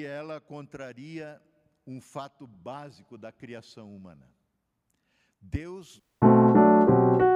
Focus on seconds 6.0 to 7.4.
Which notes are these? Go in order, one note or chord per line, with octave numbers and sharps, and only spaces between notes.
B2 A3 C4
F#3 A3 D4
B2 F#3 C4 G4
F#4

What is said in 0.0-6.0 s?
ela contraria um fato básico da criação humana. Deus